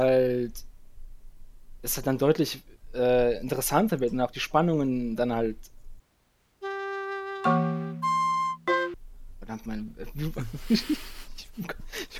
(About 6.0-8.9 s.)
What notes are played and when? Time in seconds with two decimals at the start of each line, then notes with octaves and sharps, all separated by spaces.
6.62 G4
7.44 E3 A#3 C#6
8.03 C6
8.68 F4 C5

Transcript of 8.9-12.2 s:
verdammt, mein, ich